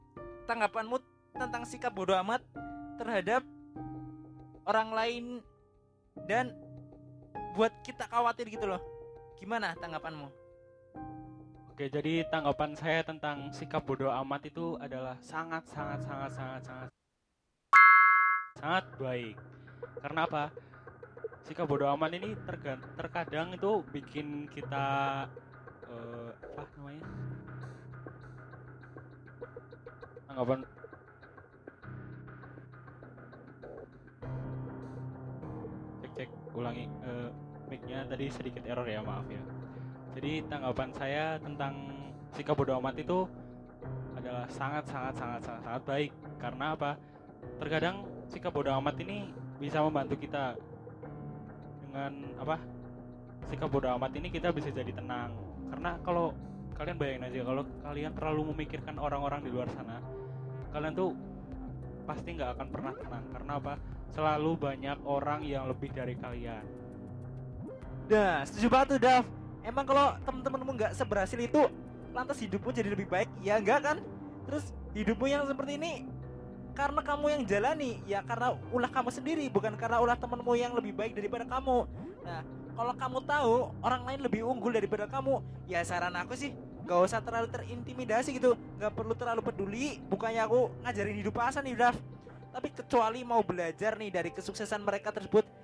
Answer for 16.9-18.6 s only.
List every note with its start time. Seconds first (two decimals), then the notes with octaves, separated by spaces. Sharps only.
17.73 C#6 E6 F#6 G#6 C7